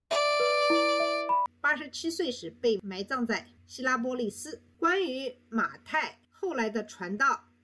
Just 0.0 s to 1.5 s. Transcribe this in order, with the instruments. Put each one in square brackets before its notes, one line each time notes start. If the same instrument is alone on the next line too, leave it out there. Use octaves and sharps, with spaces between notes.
[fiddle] D5 [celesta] E5
[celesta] B4
E4
E5
B5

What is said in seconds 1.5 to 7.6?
八十七岁时被埋葬在希拉波利斯。关于马太后来的传道。